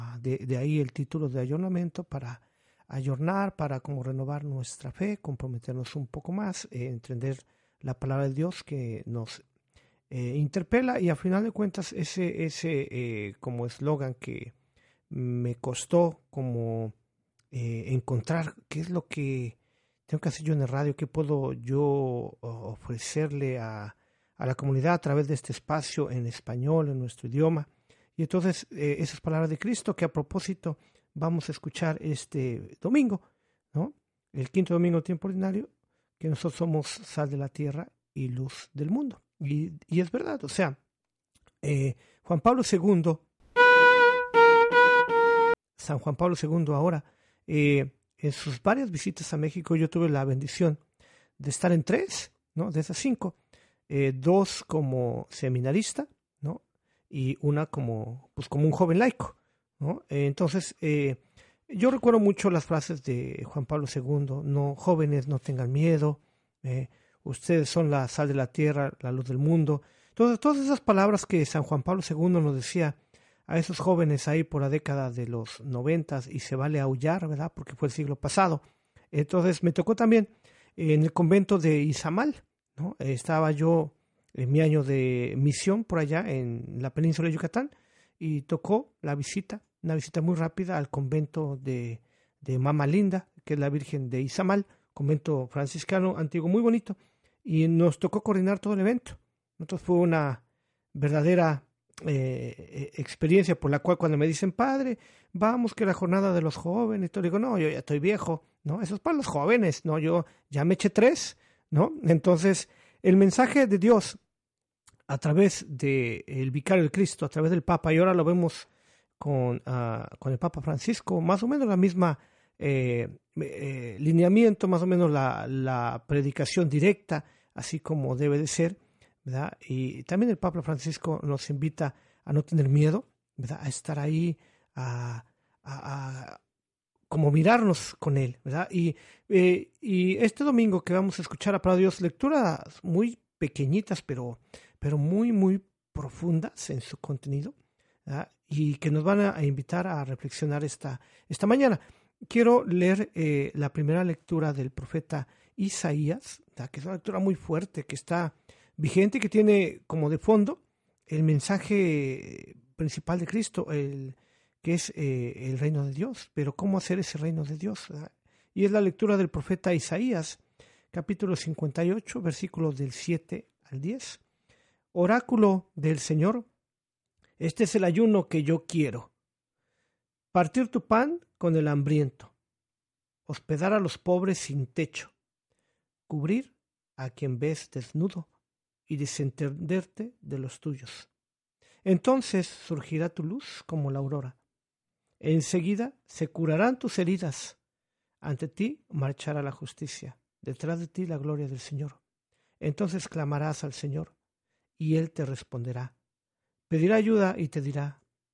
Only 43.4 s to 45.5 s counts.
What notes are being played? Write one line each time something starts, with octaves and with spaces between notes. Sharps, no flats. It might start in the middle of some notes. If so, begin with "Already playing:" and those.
B4
A#4
B4
A#4